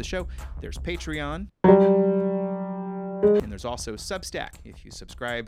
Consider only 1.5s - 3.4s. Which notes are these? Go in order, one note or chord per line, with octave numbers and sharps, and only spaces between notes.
F#3
G3
G#3